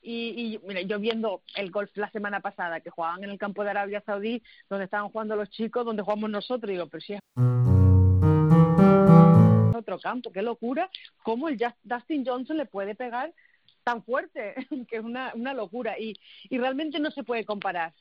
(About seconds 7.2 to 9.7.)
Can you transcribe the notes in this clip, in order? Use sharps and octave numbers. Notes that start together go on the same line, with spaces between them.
B2
F#2
D#3
E3
G3
E3
A2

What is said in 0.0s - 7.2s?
Y, y, mira, yo viendo el golf la semana pasada, que jugaban en el campo de Arabia Saudí, donde estaban jugando los chicos, donde jugamos nosotros, digo, pero si es